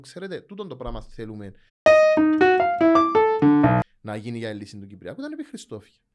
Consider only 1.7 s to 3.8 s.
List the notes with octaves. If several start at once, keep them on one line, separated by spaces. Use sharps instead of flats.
D#5
D#4
F#4
F5
E4
D6
A4
D3
B1